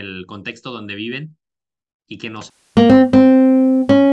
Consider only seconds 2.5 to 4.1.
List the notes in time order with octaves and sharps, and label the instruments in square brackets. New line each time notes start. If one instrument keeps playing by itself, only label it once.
[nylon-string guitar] A#3
C4
C4
C#4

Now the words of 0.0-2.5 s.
el contexto donde viven y que nos